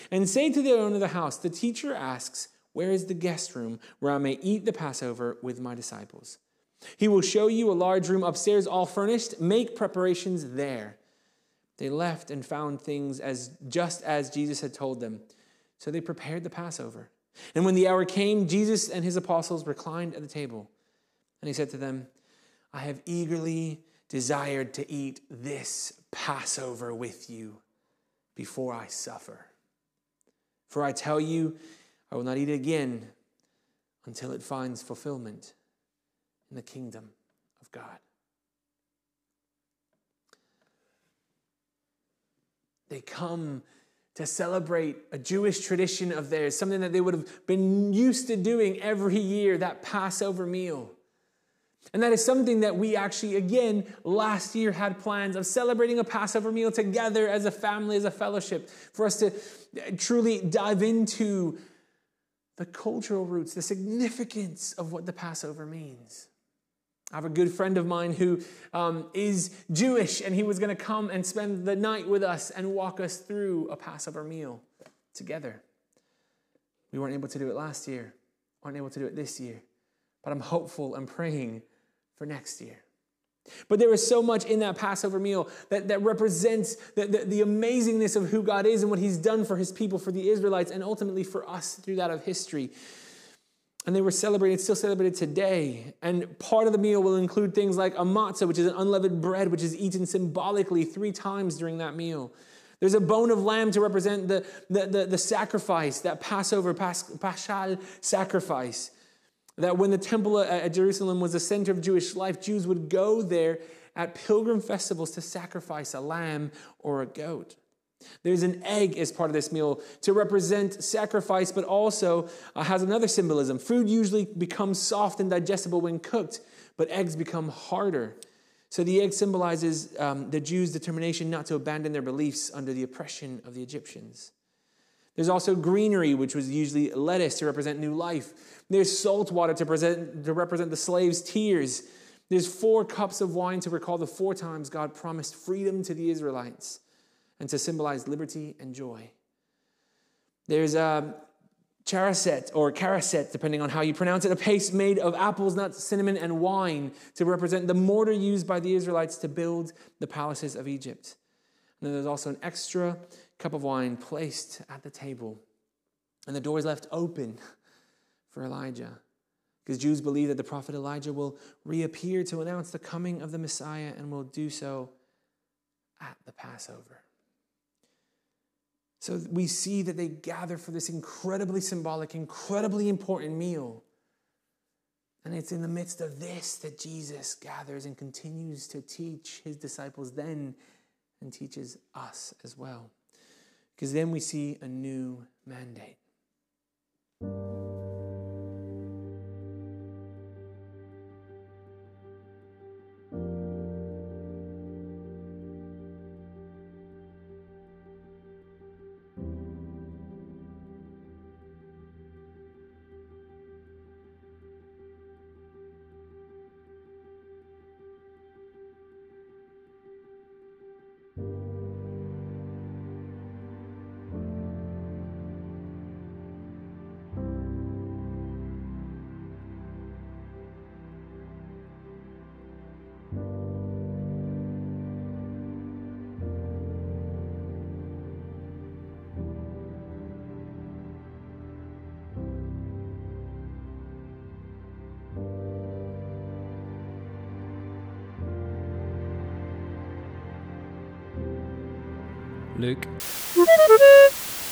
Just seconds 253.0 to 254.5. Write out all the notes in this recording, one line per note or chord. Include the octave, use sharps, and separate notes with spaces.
F4
E5
D#5
A4
C#5